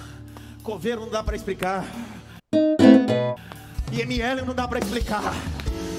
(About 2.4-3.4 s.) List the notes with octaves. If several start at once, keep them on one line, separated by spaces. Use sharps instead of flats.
D#4
A3 B3 C4 E4 F#4
B3
B2 B4